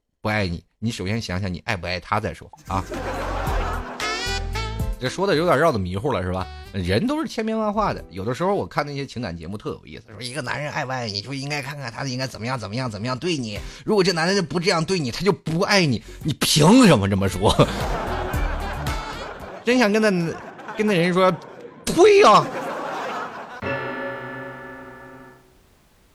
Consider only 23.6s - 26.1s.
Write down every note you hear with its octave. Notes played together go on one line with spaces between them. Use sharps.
B1 C3 C#4 E7